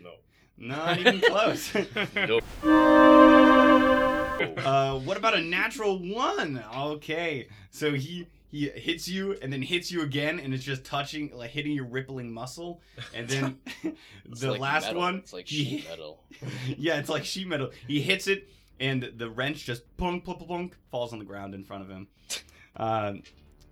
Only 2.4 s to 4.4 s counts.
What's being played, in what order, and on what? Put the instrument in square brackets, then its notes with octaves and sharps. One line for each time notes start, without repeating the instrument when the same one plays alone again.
[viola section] C4 C5 D5 [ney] D#4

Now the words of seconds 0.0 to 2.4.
No. Not even close. No.